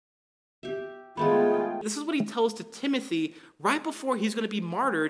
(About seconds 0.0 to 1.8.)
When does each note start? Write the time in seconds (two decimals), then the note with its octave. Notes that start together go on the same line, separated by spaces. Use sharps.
0.63 G4 E5
1.17 G#3 A3 B3 F4 G#4 G5 B5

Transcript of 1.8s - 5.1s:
This is what he tells to Timothy right before he's going to be martyred.